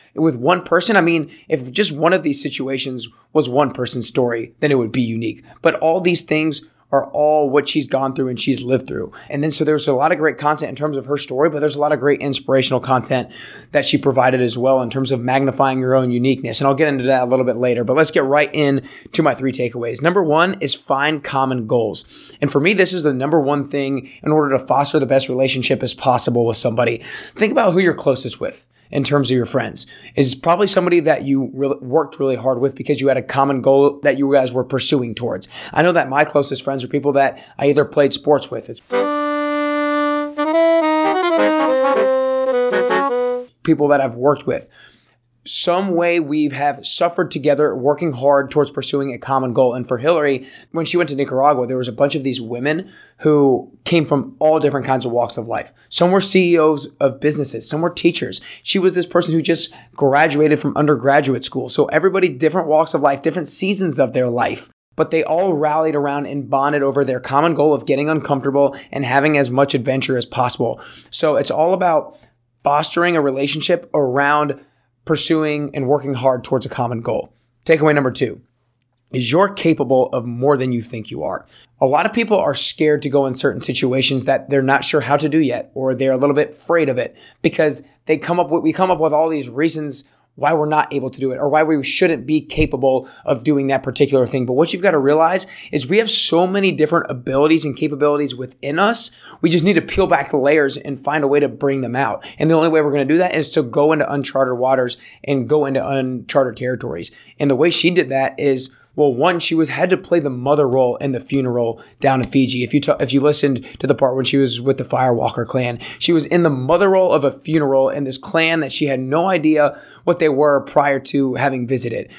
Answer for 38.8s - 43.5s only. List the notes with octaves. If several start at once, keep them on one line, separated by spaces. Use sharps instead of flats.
G3 B3 D4
D4
D#4
E4
D#4
G4
F#4
F4
E4
G#3 C4 D#4
C#4
C4
C#4
G3 A3 C4
C4
B3
F#3 G#3 B3
F#3 A3 C#4
B3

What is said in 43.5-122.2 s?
people that I've worked with some way we have suffered together working hard towards pursuing a common goal. And for Hillary, when she went to Nicaragua, there was a bunch of these women who came from all different kinds of walks of life. Some were CEOs of businesses, some were teachers. She was this person who just graduated from undergraduate school. So everybody different walks of life, different seasons of their life. But they all rallied around and bonded over their common goal of getting uncomfortable and having as much adventure as possible. So it's all about fostering a relationship around pursuing and working hard towards a common goal. Takeaway number two is you're capable of more than you think you are. A lot of people are scared to go in certain situations that they're not sure how to do yet, or they're a little bit afraid of it because they come up with, we come up with all these reasons why we're not able to do it or why we shouldn't be capable of doing that particular thing. But what you've got to realize is we have so many different abilities and capabilities within us. We just need to peel back the layers and find a way to bring them out. And the only way we're going to do that is to go into uncharted waters and go into uncharted territories. And the way she did that is well, one, she was had to play the mother role in the funeral down in Fiji. If you t- if you listened to the part when she was with the Firewalker clan, she was in the mother role of a funeral in this clan that she had no idea what they were prior to having visited.